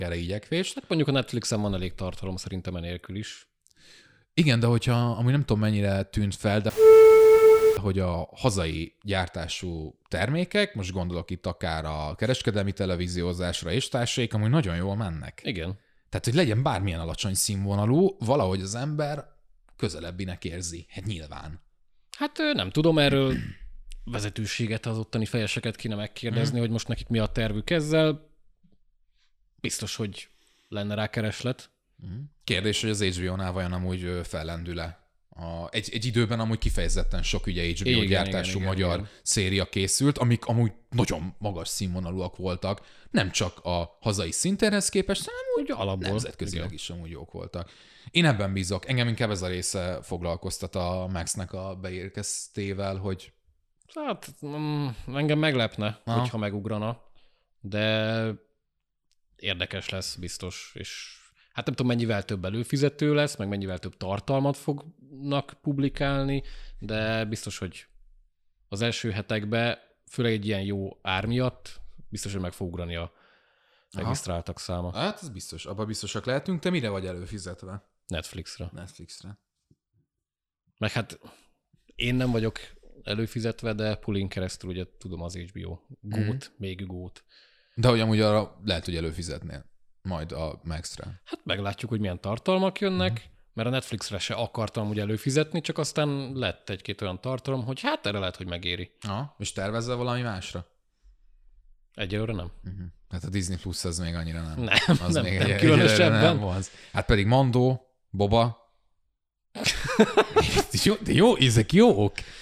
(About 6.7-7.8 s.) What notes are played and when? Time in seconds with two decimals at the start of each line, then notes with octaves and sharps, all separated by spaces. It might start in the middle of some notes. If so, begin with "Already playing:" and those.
6.77 A4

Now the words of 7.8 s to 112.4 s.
hogy a hazai gyártású termékek, most gondolok itt akár a kereskedelmi televíziózásra és társaik, amúgy nagyon jól mennek. Igen. Tehát, hogy legyen bármilyen alacsony színvonalú, valahogy az ember közelebbinek érzi. Hát nyilván. Hát nem tudom, erről vezetőséget, az ottani fejeseket kéne megkérdezni, hogy most nekik mi a tervük ezzel. Biztos, hogy lenne rá kereslet. Kérdés, hogy az HBO-nál vajon amúgy fellendül-e? A, egy, egy időben amúgy kifejezetten sok ugye HBO Igen, gyártású igen, igen, magyar igen. széria készült, amik amúgy nagyon magas színvonalúak voltak, nem csak a hazai szintenhez képest, hanem Úgy alapból. nemzetközileg Igen. is amúgy jók voltak. Én ebben bízok. Engem inkább ez a része foglalkoztat a Maxnek a beérkeztével, hogy Hát mm, engem meglepne, Aha. hogyha megugrana, de érdekes lesz biztos, és hát nem tudom, mennyivel több előfizető lesz, meg mennyivel több tartalmat fognak publikálni, de biztos, hogy az első hetekben, főleg egy ilyen jó ár miatt, biztos, hogy meg fog ugrani a regisztráltak száma hát ez biztos, abban biztosak lehetünk. Te mire vagy előfizetve? Netflixre. Netflixre. Meg hát én nem vagyok előfizetve, de pulin keresztül ugye tudom az HBO. Gót, még gót. De hogy amúgy arra lehet, hogy előfizetnél majd a Max-re. Hát meglátjuk, hogy milyen tartalmak jönnek, mert a Netflixre se akartam ugye előfizetni, csak aztán lett egy-két olyan tartalom, hogy hát erre lehet, hogy megéri. Aha. És tervezzel valami másra? Egyelőre nem. Uh-huh. Hát a Disney Plus az még annyira nem. Nem, az nem, még nem egy- különösebben. Nem az. Hát pedig Mandó, Boba. jó, de jó, ezek jók.